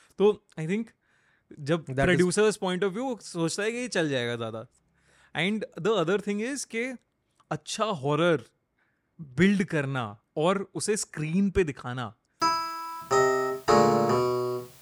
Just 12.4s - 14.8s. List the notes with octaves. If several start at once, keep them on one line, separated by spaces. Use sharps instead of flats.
E4
C3 D#5
A#2 D3 G#3 A3
B2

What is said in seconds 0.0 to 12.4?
तो आई थिंक जब प्रोड्यूसर्स पॉइंट ऑफ़ व्यू सोचता है कि ये चल जाएगा ज़्यादा। And the other thing is कि अच्छा हॉरर बिल्ड करना और उसे स्क्रीन पे दिखाना